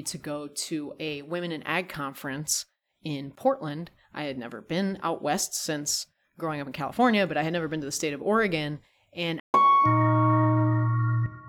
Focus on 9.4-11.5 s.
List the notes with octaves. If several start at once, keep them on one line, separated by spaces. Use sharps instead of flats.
C#6
A#2 D#4